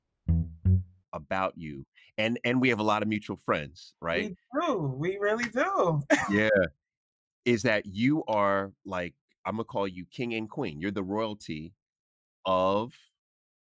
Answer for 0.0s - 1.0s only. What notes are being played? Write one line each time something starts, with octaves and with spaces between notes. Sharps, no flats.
E2
F#2